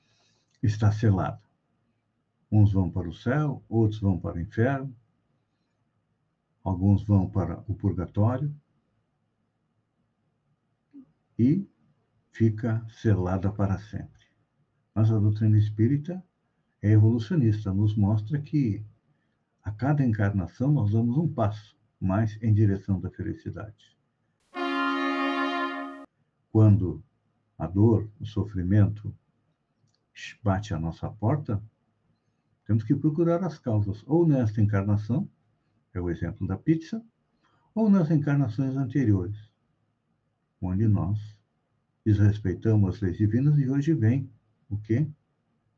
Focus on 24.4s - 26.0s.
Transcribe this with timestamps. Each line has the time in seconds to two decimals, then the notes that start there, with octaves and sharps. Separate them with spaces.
24.56 C#4 F4 D#5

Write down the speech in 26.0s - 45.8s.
Quando a dor, o sofrimento bate à nossa porta, temos que procurar as causas, ou nesta encarnação, é o exemplo da pizza, ou nas encarnações anteriores, onde nós desrespeitamos as leis divinas e hoje vem o quê?